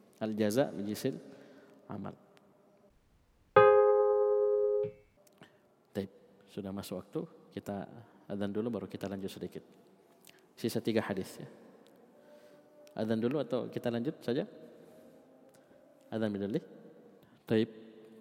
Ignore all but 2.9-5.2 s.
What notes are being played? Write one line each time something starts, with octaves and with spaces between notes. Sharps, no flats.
G#4 C5